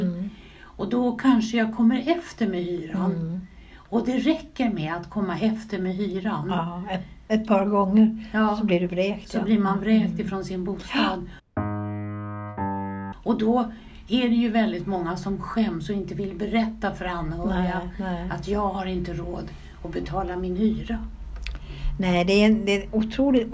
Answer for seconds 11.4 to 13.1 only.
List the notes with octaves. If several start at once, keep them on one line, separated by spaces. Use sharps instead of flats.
G#2
G2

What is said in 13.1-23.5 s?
Och då är det ju väldigt många som skäms och inte vill berätta för anhöriga Nej, nej. att jag har inte råd att betala min hyra. Nej, det är, det är otroligt.